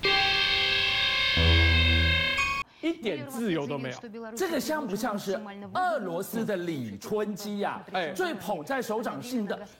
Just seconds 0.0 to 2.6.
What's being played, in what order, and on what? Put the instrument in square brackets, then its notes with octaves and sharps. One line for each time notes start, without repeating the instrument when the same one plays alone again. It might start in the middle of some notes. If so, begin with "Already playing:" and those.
[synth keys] G4 [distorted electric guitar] C5 C#5
[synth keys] E2
C#6 C#7 D#7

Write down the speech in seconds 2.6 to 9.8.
一点自由都没有。这个像不像是俄罗斯的李春基呀？哎，最捧在手掌心的